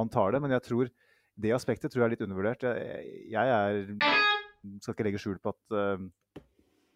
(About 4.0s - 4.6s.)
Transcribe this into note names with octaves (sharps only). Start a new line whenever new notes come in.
D4
E4
G#4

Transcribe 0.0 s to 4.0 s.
han tar det. Men jeg tror det aspektet tror jeg er litt undervurdert. Jeg, jeg er,